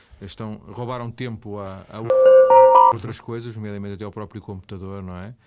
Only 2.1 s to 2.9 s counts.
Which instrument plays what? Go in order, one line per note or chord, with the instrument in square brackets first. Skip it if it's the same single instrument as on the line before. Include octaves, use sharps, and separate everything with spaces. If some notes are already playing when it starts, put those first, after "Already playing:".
Already playing: [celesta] C5 D6
C5
[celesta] C5 [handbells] A#5
[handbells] B5 [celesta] D6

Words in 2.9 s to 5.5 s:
outras coisas, nomeadamente até ao próprio computador, não é?